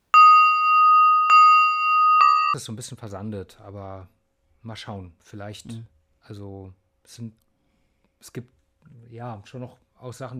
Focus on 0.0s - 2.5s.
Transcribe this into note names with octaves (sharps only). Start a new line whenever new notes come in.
D#6
D#6
D6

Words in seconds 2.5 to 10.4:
ist so ein bisschen versandet, aber mal schauen. Vielleicht, mhm. also es sind, es gibt ja schon noch auch Sachen,